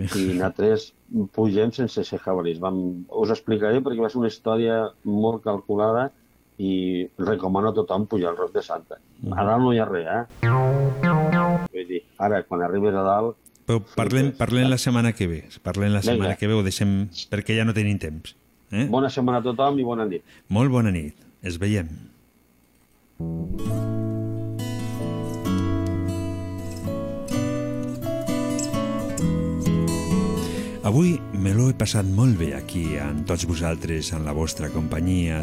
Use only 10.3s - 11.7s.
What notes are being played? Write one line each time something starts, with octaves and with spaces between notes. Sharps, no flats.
A#2
C3
C#3
F3
D#3
F3